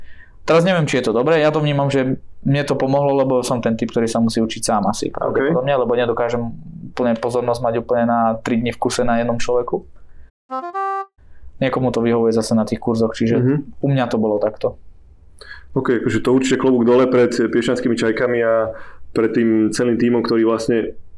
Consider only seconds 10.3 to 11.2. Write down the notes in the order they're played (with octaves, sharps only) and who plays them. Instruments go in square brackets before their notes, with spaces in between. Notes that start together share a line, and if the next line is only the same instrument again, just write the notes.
[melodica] C4
F4
G4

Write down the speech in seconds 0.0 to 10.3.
Teraz neviem, či je to dobré, ja to vnímam, že mne to pomohlo, lebo som ten typ, ktorý sa musí učiť sám asi pravdepodobne, lebo nedokážem úplne pozornosť mať úplne na 3 dní v kuse na jednom človeku.